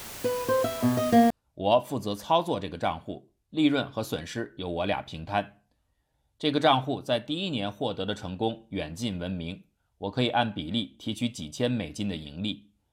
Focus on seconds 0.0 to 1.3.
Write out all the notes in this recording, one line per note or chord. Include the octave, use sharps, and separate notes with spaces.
B4
C5
E5
B2
D#5
A#3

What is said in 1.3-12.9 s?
我负责操作这个账户，利润和损失由我俩平摊。这个账户在第一年获得的成功远近闻名，我可以按比例提取几千美金的盈利。